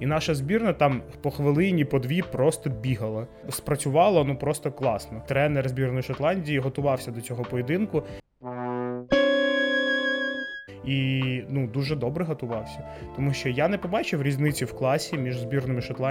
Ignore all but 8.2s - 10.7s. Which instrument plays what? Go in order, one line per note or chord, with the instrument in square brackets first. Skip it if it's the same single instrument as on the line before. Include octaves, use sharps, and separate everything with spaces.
[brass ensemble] B2
[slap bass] C4 D4 [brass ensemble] C5 [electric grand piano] C#5 [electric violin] G#6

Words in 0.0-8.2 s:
наша збірна там по хвилині, по дві просто бігала. Спрацювало ну просто класно. Тренер збірної Шотландії готувався до цього поєдинку